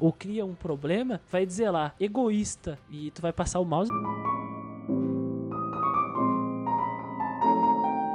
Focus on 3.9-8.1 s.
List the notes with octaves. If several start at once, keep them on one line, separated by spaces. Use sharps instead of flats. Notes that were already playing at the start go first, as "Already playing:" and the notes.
Already playing: A2 F3 G#3 D6
B5
C#6
A2 E3 G3 C4
D#6
D#6
C#6
D6
A#2 F3 G#3 C4 C6
A#5
B5
B5
A5
D#3 F#3 A3 C4 A#5
A#5
G5